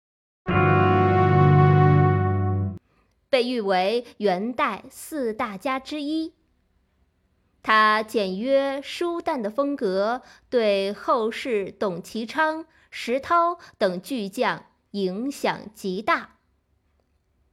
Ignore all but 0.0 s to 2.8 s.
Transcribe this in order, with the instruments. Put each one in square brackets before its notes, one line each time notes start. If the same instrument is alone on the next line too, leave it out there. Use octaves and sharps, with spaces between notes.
[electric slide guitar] G2 E3 F4 [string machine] A#2 D3 [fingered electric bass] F3 [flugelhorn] F#4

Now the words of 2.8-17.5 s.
被誉为元代四大家之一。他简约舒淡的风格，对后世董其昌、石涛等巨匠影响极大。